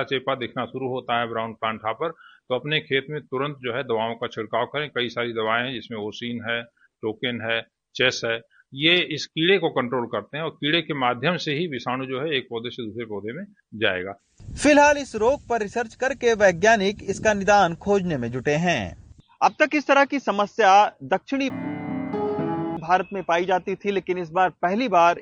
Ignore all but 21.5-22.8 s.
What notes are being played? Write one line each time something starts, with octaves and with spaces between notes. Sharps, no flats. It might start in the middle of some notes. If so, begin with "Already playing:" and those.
Already playing: F2 A2 F3 D4
D3
F2
F#2 G#4
E3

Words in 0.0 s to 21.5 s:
चेपा दिखना शुरू होता है ब्राउन प्लांट पर तो अपने खेत में तुरंत जो है दवाओं का छिड़काव करें। कई सारी दवाएँ हैं जिसमें ओसिन है, टोकेन है, चेस है। ये इस कीड़े को कंट्रोल करते हैं और कीड़े के माध्यम से ही विषाणु जो है एक पौधे से दूसरे पौधे में जाएगा। फ़िलहाल इस रोग पर रिसर्च करके वैज्ञानिक इसका निदान खोजने में जुटे हैं। अब तक इस तरह की समस्या दक्षिणी